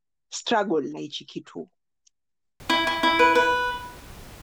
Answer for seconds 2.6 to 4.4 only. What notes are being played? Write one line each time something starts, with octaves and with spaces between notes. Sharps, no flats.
E4
E4
E4
B4
B4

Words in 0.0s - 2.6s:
struggle na hichi kitu,